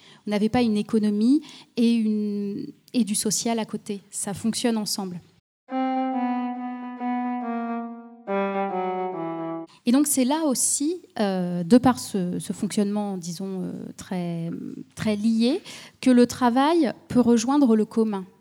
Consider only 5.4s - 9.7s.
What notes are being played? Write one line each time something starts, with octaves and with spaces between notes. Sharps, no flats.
C4
B3
B3
B3
A#3
G3
F#3
E3